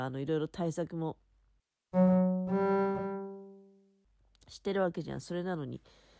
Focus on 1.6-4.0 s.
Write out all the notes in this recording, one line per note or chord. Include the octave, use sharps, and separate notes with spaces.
F#3
G3